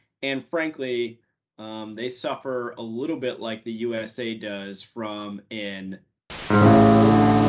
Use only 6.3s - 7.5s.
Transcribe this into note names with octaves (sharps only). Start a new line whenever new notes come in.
G#2
A1 A2 C#3
D3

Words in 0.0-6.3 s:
And frankly, um, they suffer a little bit like the USA does from an